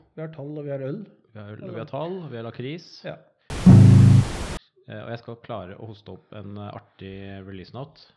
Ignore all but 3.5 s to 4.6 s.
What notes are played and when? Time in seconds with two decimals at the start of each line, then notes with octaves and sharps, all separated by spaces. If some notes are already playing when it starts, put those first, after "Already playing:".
3.66 F#3
3.69 C3
3.72 G#2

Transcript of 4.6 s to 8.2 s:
Eh, Og jeg skal klare å hoste opp en eh, artig release note.